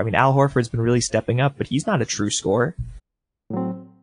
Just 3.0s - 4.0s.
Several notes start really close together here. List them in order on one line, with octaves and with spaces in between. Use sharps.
A2 F#3 C4